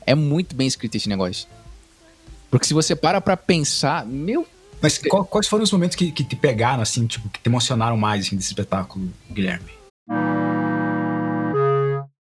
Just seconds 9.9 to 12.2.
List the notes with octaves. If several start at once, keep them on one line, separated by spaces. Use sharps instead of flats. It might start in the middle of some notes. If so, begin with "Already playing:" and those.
A#2 E3 G3 A#3 D#4
C#3 G#4